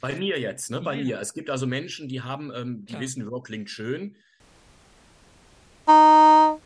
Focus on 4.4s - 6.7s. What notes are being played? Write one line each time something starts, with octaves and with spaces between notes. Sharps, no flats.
D#4